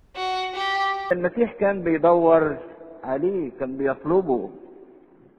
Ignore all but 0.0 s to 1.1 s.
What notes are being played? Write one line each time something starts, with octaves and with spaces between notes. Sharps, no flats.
F#4
G4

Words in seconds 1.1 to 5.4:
المسيح كان بيدور عليه كان بيطلبه